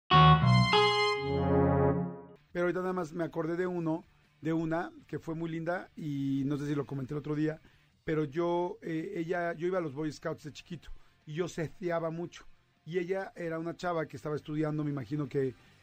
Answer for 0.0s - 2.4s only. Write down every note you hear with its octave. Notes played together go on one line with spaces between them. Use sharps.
D#2 F#4
B1 C6
G#4
F2 C#3